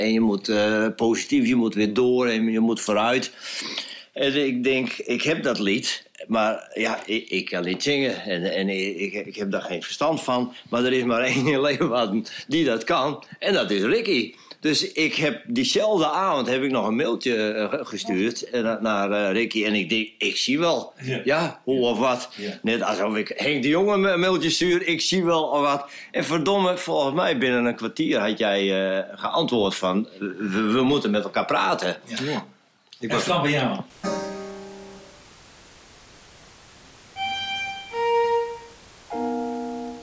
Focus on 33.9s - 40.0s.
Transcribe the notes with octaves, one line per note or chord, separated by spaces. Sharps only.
G3 C#4 D#4 G#4 G#5
G5
A#4
B3 D#4 A#4 F5 G#5